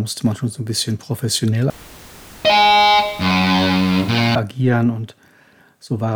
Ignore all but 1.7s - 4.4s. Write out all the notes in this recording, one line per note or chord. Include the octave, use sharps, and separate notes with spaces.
D#5 G#5
F#2
A#2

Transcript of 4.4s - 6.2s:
agieren und so war